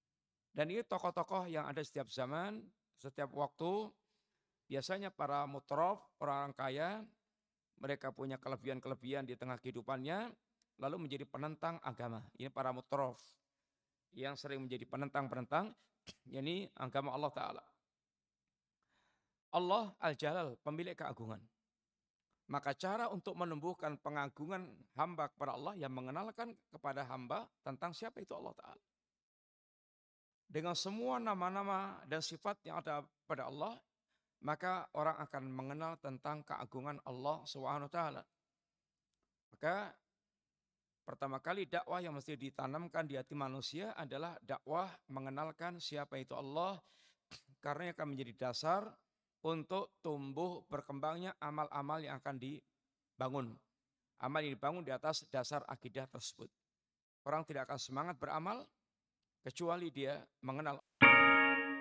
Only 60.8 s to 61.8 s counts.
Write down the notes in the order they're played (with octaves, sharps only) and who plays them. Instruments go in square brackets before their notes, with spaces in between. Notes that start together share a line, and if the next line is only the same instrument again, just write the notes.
[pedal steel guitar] C#4 A#4 C#5 D#5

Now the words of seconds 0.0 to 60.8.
Dan ini tokoh-tokoh yang ada setiap zaman, setiap waktu, biasanya para mutrof, orang-orang kaya, mereka punya kelebihan-kelebihan di tengah kehidupannya, lalu menjadi penentang agama. Ini para mutrof yang sering menjadi penentang-penentang, ini agama Allah Ta'ala. Allah Al-Jalal, pemilik keagungan. Maka cara untuk menumbuhkan pengagungan hamba kepada Allah yang mengenalkan kepada hamba tentang siapa itu Allah Ta'ala. Dengan semua nama-nama dan sifat yang ada pada Allah, maka orang akan mengenal tentang keagungan Allah SWT. Maka pertama kali dakwah yang mesti ditanamkan di hati manusia adalah dakwah mengenalkan siapa itu Allah, karena akan menjadi dasar untuk tumbuh berkembangnya amal-amal yang akan dibangun. Amal yang dibangun di atas dasar akidah tersebut. Orang tidak akan semangat beramal kecuali dia mengenal